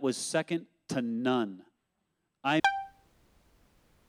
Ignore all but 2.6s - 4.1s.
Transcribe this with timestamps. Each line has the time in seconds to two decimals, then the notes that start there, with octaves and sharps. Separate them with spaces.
2.64 G5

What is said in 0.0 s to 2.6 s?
was second to none. I